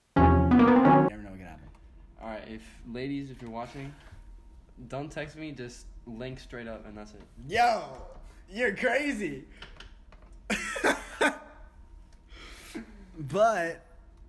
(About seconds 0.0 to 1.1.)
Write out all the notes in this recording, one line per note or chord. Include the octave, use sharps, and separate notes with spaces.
E2 C3 F3 C#4
B3
A#3
B3
C4
D#3 F#3 A#3 C#4